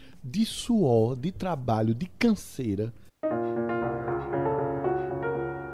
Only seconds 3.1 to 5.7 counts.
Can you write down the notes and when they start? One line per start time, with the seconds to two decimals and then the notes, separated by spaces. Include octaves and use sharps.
3.23 D#4
3.31 A#2 F4
3.56 A#2
3.69 F4
3.82 C2
4.07 C#2 F4
4.33 C#3
4.45 A4
4.58 C#3
4.84 C#2 F#4
5.10 C#3
5.23 A#4
5.35 C#2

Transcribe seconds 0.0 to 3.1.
de suor, de trabalho, de canseira,